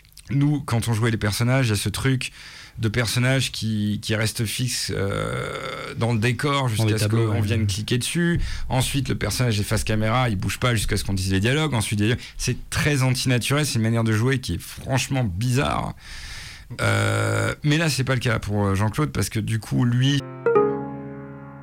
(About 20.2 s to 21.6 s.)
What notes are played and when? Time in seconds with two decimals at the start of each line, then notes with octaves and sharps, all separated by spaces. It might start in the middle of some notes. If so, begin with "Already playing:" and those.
Already playing: C3 F3 C4
20.46 A#4
20.55 D#2 C#3 G#3 C#4 G#4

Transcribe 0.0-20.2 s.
nous, quand on jouait les personnages, il y a ce truc de personnages qui, qui reste fixe euh, dans le décor jusqu'à ce qu'on ouais. vienne cliquer dessus. Ensuite, le personnage est face caméra, il bouge pas jusqu'à ce qu'on dise les dialogues. Ensuite, c'est très antinaturel, c'est une manière de jouer qui est franchement bizarre. Euh, mais là, c'est pas le cas pour euh, Jean-Claude parce que du coup, lui,